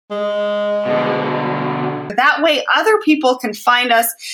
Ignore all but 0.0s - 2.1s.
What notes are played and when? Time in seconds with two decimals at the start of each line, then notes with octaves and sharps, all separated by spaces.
0.11 G#3
0.86 B2 D3